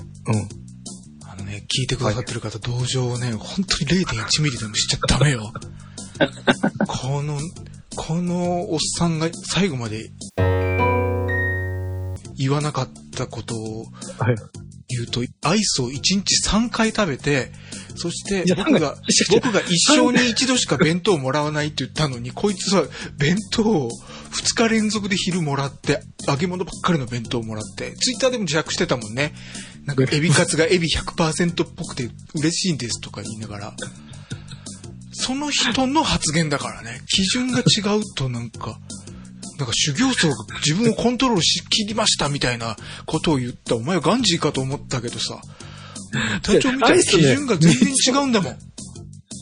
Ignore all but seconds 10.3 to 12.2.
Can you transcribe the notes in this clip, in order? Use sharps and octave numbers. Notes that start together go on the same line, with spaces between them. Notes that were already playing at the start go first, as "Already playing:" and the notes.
F#2
D7
B3
A#6